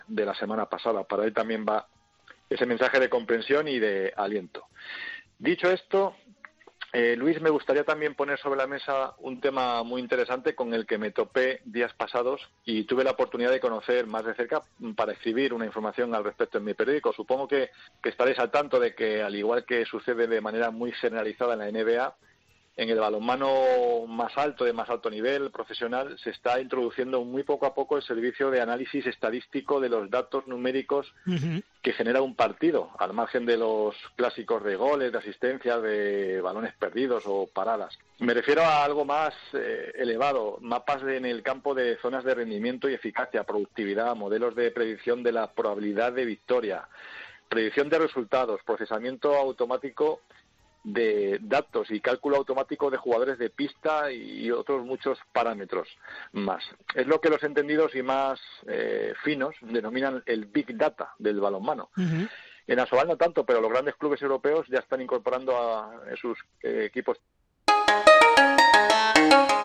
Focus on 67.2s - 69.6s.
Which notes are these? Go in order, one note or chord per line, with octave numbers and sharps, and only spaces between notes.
G#4
G#3
D#5
A#4
C#4
A#5
G#3
A3
D#3
C#4
G#3